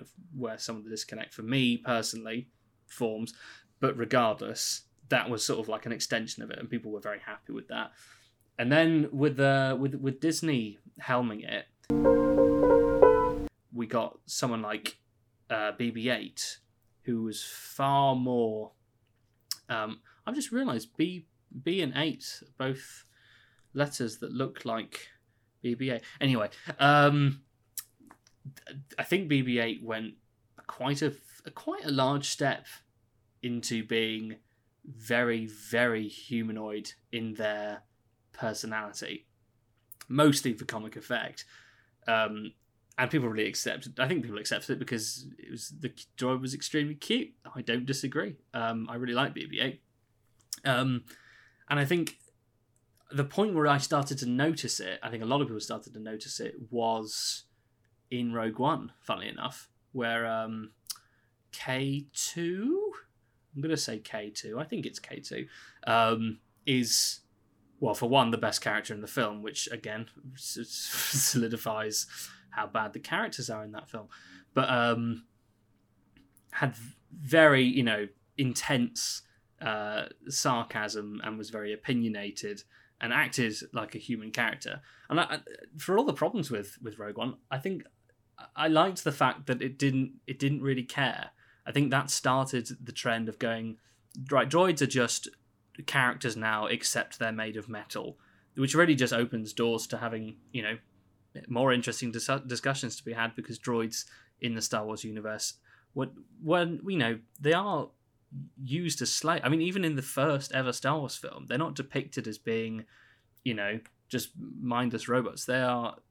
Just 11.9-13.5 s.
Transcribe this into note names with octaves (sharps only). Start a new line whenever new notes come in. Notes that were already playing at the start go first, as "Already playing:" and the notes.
Already playing: D3 A#3
A#4 C5
A#4 C5
B4
A#4 C5
A4 B4